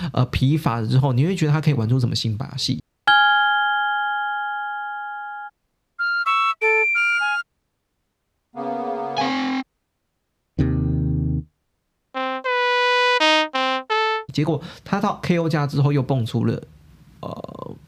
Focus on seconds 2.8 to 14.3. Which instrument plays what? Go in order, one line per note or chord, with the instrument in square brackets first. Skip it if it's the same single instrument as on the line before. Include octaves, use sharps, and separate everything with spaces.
[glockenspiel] G#5 F6 G#6 G7
[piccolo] F6
[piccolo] C#6 [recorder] E6
[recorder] A4 [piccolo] D7
[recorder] F6
[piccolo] G#5
[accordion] C#3 A#3 B3
[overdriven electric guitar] C4 G#5
[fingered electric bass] D#2 C3 D#3
[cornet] C4
B4
D#4
C4
A4